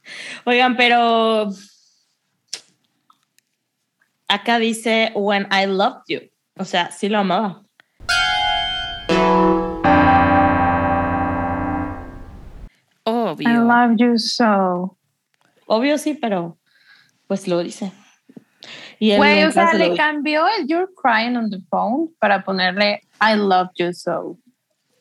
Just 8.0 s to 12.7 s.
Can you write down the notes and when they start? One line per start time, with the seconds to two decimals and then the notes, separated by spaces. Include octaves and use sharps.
8.09 F5 F#5 G#5 G6
9.09 E3 F#3 A4
9.84 G1 F2 D4 D5 G5